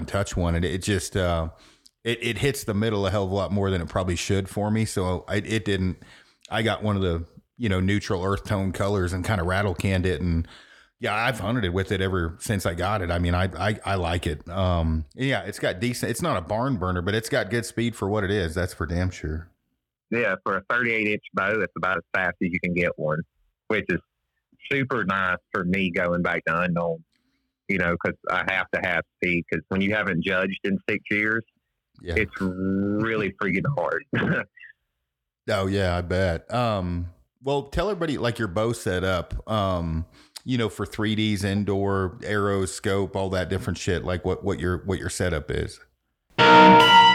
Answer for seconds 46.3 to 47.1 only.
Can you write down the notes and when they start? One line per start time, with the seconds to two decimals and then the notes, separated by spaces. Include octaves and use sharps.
46.40 B1 A#4
46.80 A#5 B5